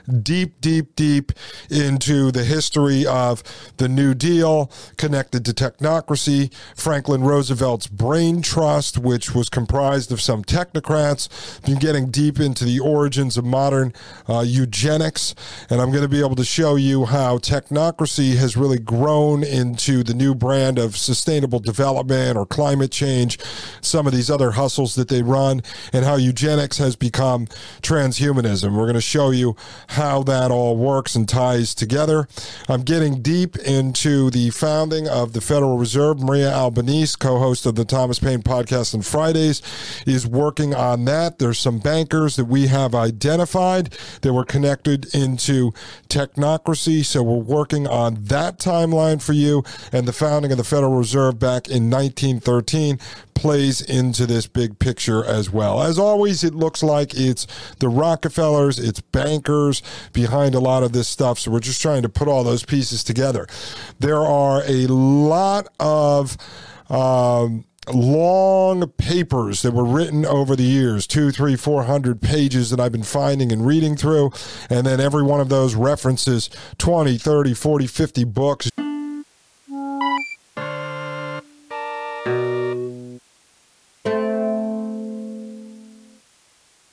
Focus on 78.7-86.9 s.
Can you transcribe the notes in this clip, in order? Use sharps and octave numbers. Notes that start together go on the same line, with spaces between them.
D4
C#4
B5
D7
D3 D4 C5 C#5 F6
A#4 D5 A5
B2 F#4
A3 C4